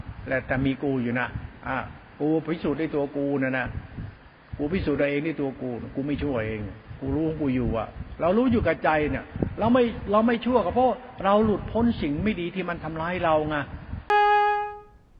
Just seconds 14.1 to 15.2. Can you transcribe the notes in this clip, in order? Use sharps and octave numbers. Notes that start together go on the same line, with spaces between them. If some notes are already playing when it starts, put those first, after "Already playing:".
Already playing: G#4